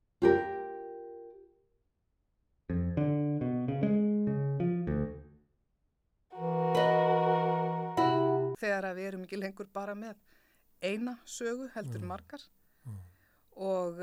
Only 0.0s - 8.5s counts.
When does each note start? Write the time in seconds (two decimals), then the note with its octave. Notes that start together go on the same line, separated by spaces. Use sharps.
0.22 F4 G4 A#4
2.70 F2
2.97 D3
3.41 B2
3.68 C#3
3.83 G#3
4.27 C#3
4.60 F3
4.87 D2
6.37 E3 F#4 A#4
6.75 B4 D#5
7.97 C3 E4 F#4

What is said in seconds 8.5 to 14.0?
þegar við erum ekki lengur bara með eina sögu heldur mm. margar mm. og